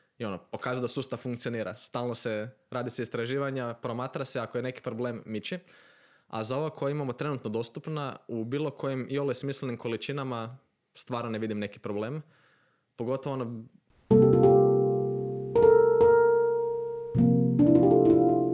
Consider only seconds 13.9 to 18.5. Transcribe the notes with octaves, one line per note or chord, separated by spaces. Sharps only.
C3 G3 A#3 A4
G4
F4
G4
A#4
A4
A#4
C3 F3 A#3
D4
E4
F4
G4
A4
E4
F4
E4